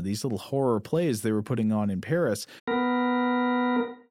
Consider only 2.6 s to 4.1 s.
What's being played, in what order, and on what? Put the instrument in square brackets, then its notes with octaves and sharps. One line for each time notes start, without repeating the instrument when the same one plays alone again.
[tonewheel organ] B3 A#4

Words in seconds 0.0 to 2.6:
These little horror plays they were putting on in Paris,